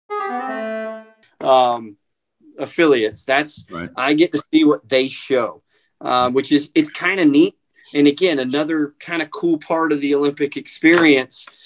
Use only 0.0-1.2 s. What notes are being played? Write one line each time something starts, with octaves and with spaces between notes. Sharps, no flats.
G#4
G4
B3
C4
A3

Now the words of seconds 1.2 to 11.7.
um affiliates. That's right. I get to see what they show, uh, which is it's kind of neat. And again, another kind of cool part of the Olympic experience